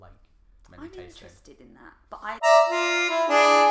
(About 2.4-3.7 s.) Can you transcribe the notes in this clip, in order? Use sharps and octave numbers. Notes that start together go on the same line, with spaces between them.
D5 E5 A#5
F4
E4
D4 G#4